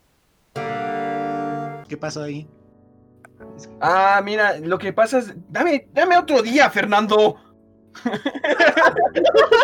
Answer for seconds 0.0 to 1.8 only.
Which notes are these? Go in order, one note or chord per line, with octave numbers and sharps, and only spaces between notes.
D3 G3 A#3 F5